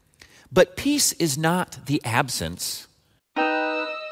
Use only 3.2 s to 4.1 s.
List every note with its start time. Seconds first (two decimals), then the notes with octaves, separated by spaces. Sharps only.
3.36 D#4 B4 D#5 G5 E6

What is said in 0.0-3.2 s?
But peace is not the absence